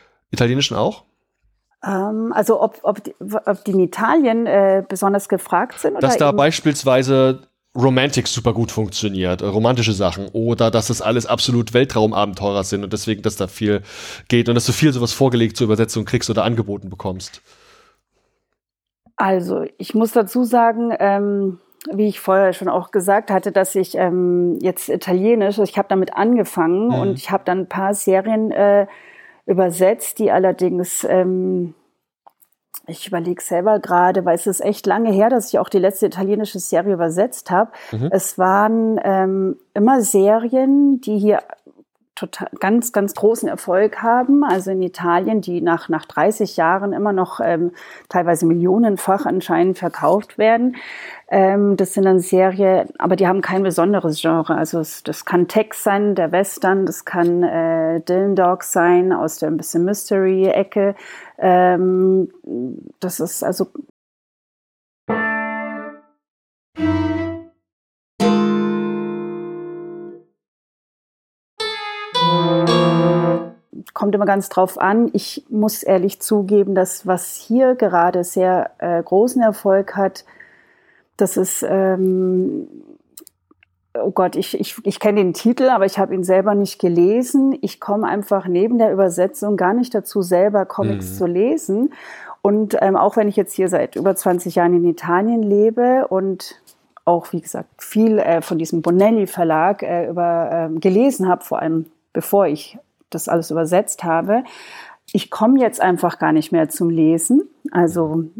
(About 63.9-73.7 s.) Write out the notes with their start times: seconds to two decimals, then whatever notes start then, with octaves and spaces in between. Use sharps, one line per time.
65.09 A3 D4 A4
66.77 F#2 D#4 E4 E5
68.20 D#3 G#3 F4 A4
71.60 G#4 A4
72.15 E3 F3 B4
72.67 A#3 C#5